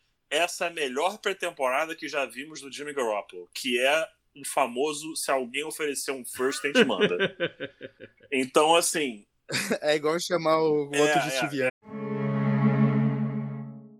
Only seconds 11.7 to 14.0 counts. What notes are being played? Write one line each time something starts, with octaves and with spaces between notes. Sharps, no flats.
C#3 G#3 A3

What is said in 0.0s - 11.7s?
essa é a melhor pré-temporada que já vimos do Jimmy Garoppolo, que é o famoso se alguém oferecer um first, a gente manda. Então, assim, É igual chamar o voto é, de é, Steve é.